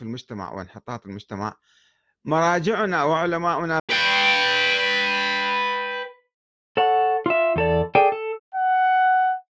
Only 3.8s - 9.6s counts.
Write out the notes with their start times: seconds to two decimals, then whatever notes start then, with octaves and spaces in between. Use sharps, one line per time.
3.90 B4 G5
6.77 A4 C#5 F#5
7.26 F4 E5
7.56 E2 A4 D5
7.95 G#4 A4 D5 G5
8.12 A4
8.54 F#5